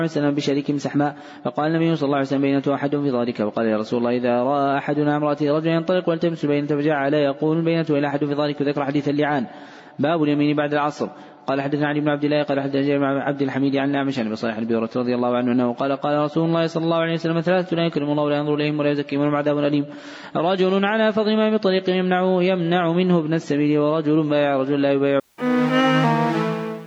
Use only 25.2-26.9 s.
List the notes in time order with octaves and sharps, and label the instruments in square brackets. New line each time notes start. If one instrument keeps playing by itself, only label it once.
[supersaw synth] D#3 [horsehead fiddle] B3
[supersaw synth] D#3 [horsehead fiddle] C4
[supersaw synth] E3 [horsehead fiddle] A#3
[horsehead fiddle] A3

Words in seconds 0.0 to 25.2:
وسلم بشريك سحماء فقال النبي صلى الله عليه وسلم بينة أحد في ذلك وقال يا رسول الله إذا رأى أحدنا امرأته رجلا ينطلق ويلتمس البينة فجعل يقول البينة إلى أحد في ذلك وذكر حديث اللعان. باب اليمين بعد العصر. قال حدثنا علي بن عبد الله قال حدثنا بن عبد الحميد عن نعمش عن صالح بن رضي الله عنه أنه قال قال رسول الله صلى الله عليه وسلم ثلاثة لا يكرم الله ولا ينظر إليهم ولا يزكيهم ولهم عذاب أليم. رجل على فضل ما بطريق يمنع يمنع منه ابن السبيل ورجل بايع رجل لا يبايع